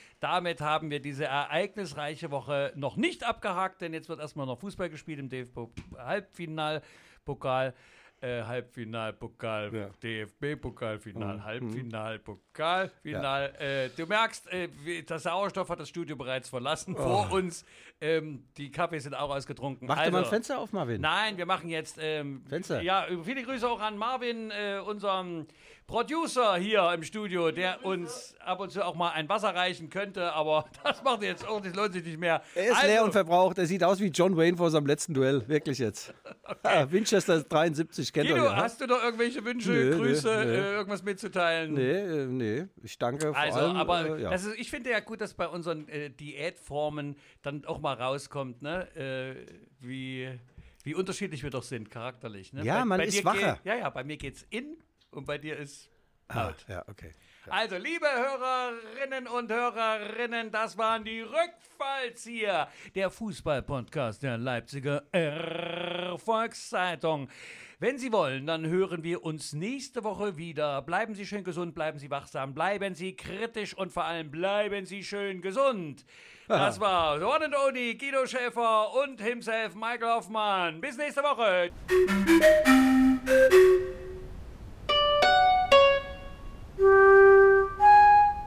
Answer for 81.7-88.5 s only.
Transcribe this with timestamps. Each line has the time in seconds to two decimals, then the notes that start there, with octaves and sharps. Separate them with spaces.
81.89 F#4
82.08 G3
82.27 E4
82.42 D#5
82.65 C4
83.28 C5
83.51 F#4
84.89 D5
85.22 F#5
85.72 C#5
86.79 G4
87.81 G#5